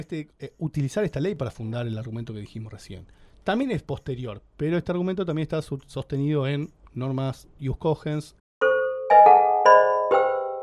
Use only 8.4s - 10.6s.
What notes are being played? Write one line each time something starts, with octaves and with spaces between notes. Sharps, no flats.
A4 C5 C#6
B4 D#5 E5 G#5
G#4 A4 F#5 A5
G#4 C5 D5 D#5 B5
G4 B4 C5 G5 E6